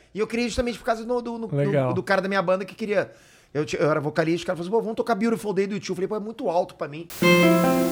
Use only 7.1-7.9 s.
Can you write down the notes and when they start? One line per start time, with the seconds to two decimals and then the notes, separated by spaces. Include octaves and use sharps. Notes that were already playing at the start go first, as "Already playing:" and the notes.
7.22 F3 C5
7.43 E4
7.64 C4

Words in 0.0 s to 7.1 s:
E eu criei justamente por causa do, do, do- do- do cara da minha banda que queria. Eu, eu era vocalista, o cara falou assim: pô, vamos tocar Beautiful Day do YouTube. Eu falei, pô, é muito alto pra mim.